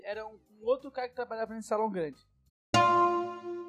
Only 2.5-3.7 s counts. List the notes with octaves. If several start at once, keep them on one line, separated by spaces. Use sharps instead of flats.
F4